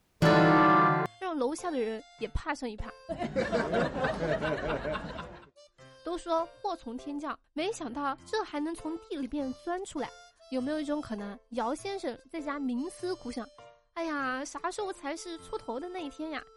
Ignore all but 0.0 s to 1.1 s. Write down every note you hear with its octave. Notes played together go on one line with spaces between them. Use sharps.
D3 E3 F#3 G3 D4 D#4 F4 A4